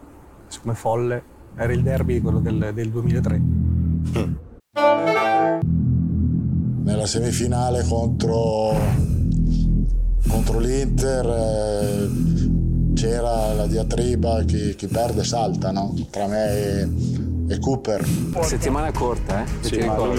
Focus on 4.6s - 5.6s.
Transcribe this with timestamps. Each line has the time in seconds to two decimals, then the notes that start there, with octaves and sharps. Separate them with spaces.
4.75 A2 D4
4.95 E3 A3
5.06 A4
5.15 A2 G4
5.33 E3 A3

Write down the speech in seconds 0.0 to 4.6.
come folle, era il derby quello del, del 2003.